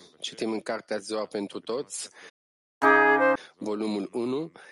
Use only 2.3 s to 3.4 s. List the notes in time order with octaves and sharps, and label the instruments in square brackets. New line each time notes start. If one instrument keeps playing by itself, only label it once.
[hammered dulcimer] C#3 D#4 D6 [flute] G#4
[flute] C5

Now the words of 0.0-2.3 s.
Citim în Cartea Zohar pentru toți,